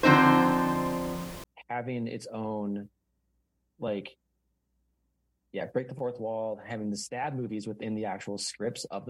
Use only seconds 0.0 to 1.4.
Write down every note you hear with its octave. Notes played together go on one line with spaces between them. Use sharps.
D3 F3 C4 D#4 C5